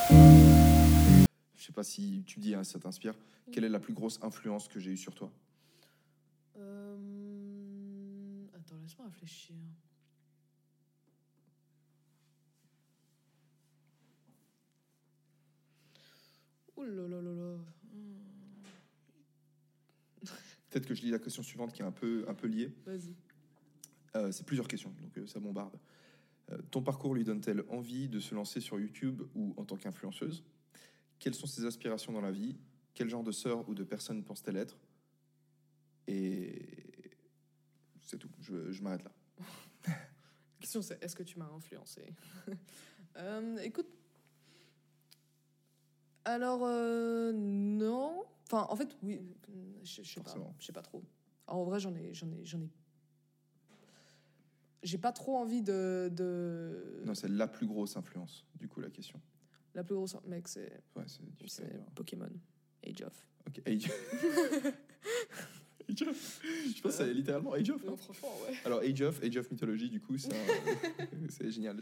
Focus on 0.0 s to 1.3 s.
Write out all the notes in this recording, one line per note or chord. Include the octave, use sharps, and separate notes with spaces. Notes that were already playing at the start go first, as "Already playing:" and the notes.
Already playing: F5
D#2 D#3 A#3 C#4
C#3 F#3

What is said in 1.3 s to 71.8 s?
Je sais pas si tu dis, hein, ça t'inspire. Quelle est la plus grosse influence que j'ai eue sur toi? Euh, Attends, laisse-moi réfléchir. Ouh là là là là. Peut-être que je lis la question suivante qui est un peu, un peu liée. Vas-y. Euh, c'est plusieurs questions, donc euh, ça bombarde. Euh, ton parcours lui donne-t-elle envie de se lancer sur YouTube ou en tant qu'influenceuse? Quelles sont ses aspirations dans la vie? Quel genre de sœur ou de personne pense-t-elle être? Et c'est tout, je, je m'arrête là. Question c'est est-ce que tu m'as influencé Écoute. Alors, euh, non. Enfin, en fait, oui. Je, je sais pas. Je sais pas trop. En vrai, j'en ai, j'en ai, j'en ai. J'ai pas trop envie de, de... Non, c'est la plus grosse influence, du coup, la question. La plus grosse, mec, c'est Ouais, c'est. Pokémon. Age of. Ok, Age Age of Je pense que c'est littéralement Age of. hein. franchement, ouais. Alors, Age of, Age of Mythology, du coup, c'est un- génial.